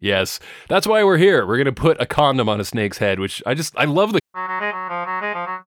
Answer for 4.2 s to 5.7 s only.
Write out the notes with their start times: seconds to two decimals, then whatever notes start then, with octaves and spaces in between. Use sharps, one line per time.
4.35 F#3
4.48 F#3
4.60 G#3
4.72 F#3
4.89 F3
5.05 F#3
5.21 G#3
5.34 F3
5.46 F#3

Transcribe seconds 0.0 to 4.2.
Yes, that's why we're here. We're gonna put a condom on a snake's head, which I just I love the